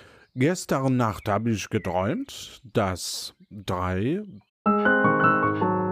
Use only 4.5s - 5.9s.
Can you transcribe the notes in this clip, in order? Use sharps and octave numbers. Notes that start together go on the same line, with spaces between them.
G#3 E6
C4 F#6
D#3 C#6
F#6
D#3 E6
G#2 C#6
F#3 A5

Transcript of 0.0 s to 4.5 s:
Gestern Nacht habe ich geträumt, dass drei